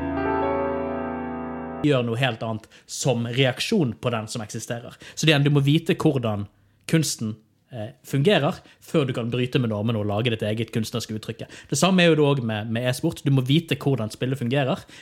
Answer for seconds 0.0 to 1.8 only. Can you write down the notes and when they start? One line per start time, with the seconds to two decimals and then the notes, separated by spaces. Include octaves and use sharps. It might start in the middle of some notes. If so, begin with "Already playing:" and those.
Already playing: E2 C#3 E3 F4
0.17 G4
0.26 A4
0.42 C#5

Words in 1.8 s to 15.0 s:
gjør noe helt annet som reaksjon på den som eksisterer. Så det er, du må vite hvordan kunsten eh, fungerer før du kan bryte med normene og lage ditt eget kunstneriske uttrykk. Det samme er jo det også med, med e-sport. Du må vite hvordan spillet fungerer,